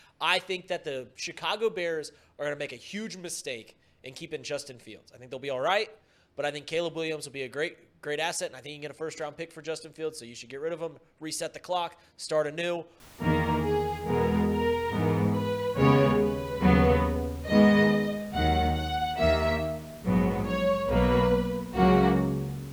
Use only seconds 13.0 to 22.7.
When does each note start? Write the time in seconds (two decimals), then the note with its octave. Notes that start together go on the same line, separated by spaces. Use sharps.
13.20 E2 D#3 A#3 A#4
13.63 G#4
14.06 E2 B2 G#3 B3 A#4
14.49 A#4
14.92 G#2 E3 B3
15.34 B4
15.77 D#2 C#3 G#3 B3 C#5
16.20 B4
16.63 D#2 C#3 F#3 B3
17.47 G#2 D#3 G#3 B3 D#5
18.33 D#2 D#3 F#3 F#5
18.76 F#5
19.18 D#2 D#3 A#3 E5
20.03 A#1 G#2 F#3 B3
20.46 C#5
20.89 B1 B2 F#3 A#3 B4
21.75 C#2 C#3 F#3 A#3 F#4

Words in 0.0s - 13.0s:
I think that the Chicago Bears are going to make a huge mistake in keeping Justin Fields. I think they'll be all right, but I think Caleb Williams will be a great great asset, and I think you can get a first round pick for Justin Fields. So you should get rid of him, reset the clock, start anew